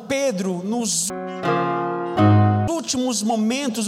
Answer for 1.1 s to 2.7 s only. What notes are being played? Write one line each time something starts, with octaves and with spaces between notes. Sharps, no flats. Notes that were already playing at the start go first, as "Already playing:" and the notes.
Already playing: F#3 C4
C#3 F3 A#3
G#2 C4 D#4 F#4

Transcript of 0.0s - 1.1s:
Pedro nos